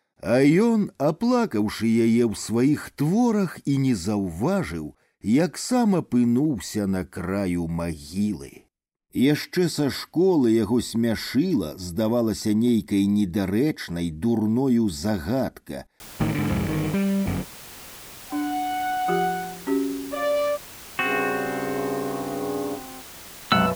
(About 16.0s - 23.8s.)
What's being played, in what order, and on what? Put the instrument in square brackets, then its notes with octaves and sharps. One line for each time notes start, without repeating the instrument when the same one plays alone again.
[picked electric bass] A1 A2 D#3
G#2 D3
C2 F2 G#2
G1 D#3
G3
G1 F#2
[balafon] D4 [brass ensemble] F#5
[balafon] F3 F4 G4
C#4 F#4 G4
[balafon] C#5 F5 [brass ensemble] D5
[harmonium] G2 C#3 [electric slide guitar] C4 F#4
[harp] B1 F#2 [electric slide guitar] C3 G#3 F#5 [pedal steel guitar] E6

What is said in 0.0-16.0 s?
А ён, аплакаўшы яе ў сваіх творах і не заўважыў, як сам апынуўся на краю магілы. Яшчэ са школы яго смяшыла, здавалася нейкай недарэчнай дурною загадка,